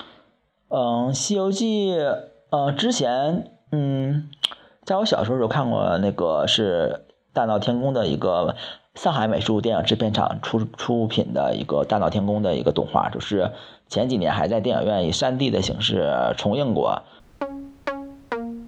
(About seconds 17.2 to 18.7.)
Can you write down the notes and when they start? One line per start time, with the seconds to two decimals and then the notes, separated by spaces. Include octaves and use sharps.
17.41 C#4
17.87 C#4
18.32 A#3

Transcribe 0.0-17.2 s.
嗯，《西游记》呃，之前嗯，在我小时候时候看过那个是大闹天宫的一个上海美术电影制片厂出出品的一个大闹天宫的一个动画，就是 前几年还在电影院以 3D 的形式重映过。